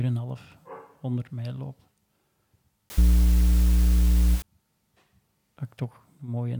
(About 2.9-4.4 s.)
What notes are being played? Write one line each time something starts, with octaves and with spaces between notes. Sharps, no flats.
A#1